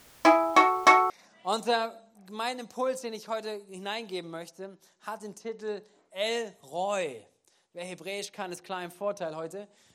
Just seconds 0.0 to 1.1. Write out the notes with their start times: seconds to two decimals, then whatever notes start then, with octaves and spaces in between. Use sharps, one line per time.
0.25 E4 G#4
0.56 F#4 A4
0.87 F#4 A4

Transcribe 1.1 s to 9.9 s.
Und äh, mein Impuls, den ich heute hineingeben möchte, hat den Titel El Roy. Wer Hebräisch kann, ist klar im Vorteil heute.